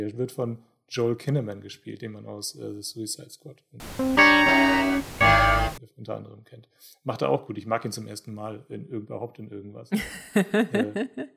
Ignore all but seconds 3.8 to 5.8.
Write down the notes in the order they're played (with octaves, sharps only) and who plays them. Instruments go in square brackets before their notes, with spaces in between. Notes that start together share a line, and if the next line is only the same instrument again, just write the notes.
[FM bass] C4
[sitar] G3 [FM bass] D4 [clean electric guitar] G4 C#5 [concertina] A#5
[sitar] F#2 D#4 [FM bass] C#4
[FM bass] G#1 [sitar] A2 D#3 [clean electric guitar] C#5 [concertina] D5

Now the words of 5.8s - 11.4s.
unter anderem kennt. Macht er auch gut. Ich mag ihn zum ersten Mal in, überhaupt in irgendwas. äh,